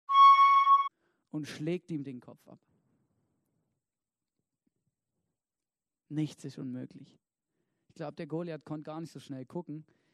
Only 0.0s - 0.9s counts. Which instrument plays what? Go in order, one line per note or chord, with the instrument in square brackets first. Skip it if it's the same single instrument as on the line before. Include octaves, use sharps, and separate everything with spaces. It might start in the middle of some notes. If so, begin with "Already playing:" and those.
[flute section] C#6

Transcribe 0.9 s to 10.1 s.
und schlägt ihm den Kopf ab. Nichts ist unmöglich. Ich glaube, der Goliath konnte gar nicht so schnell gucken,